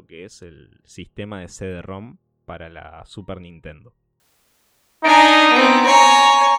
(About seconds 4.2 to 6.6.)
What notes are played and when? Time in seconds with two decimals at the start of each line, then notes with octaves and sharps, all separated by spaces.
5.04 D4 D#4 G#5
5.51 B3 C4
5.86 C#5 G#5 A#5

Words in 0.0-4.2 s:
que es el sistema de CD-ROM para la Super Nintendo.